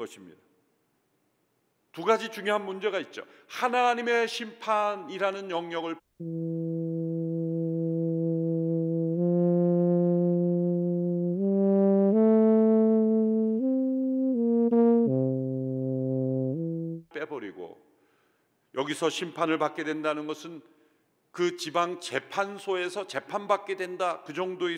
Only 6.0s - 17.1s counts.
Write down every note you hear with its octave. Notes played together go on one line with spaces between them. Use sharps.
E3
F3
G3
A3
C4
A#3
A#3
C3
E3